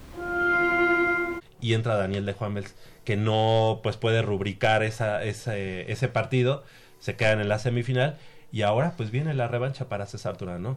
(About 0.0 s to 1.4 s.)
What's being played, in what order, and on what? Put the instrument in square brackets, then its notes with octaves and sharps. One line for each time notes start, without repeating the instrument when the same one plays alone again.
[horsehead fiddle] F4 [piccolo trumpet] F5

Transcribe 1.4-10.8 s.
y entra Daniel de Juan Bels, que no pues puede rubricar esa, ese, ese partido, se quedan en la semifinal y ahora pues viene la revancha para César Durán, ¿no?